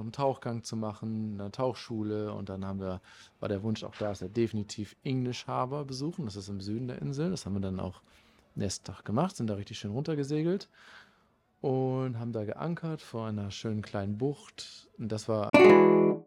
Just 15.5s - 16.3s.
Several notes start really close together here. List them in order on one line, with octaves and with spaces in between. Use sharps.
D4 F#4 G#3 E3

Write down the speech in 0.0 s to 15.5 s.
einen Tauchgang zu machen, eine Tauchschule. Und dann haben wir, war der Wunsch auch da, dass wir definitiv English Harbor besuchen. Das ist im Süden der Insel. Das haben wir dann auch nächsten Tag gemacht, sind da richtig schön runtergesegelt und haben da geankert vor einer schönen kleinen Bucht. Und das war